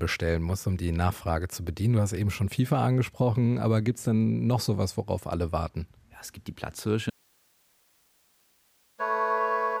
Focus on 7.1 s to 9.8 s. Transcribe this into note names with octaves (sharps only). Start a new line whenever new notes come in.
A3 B4 C#5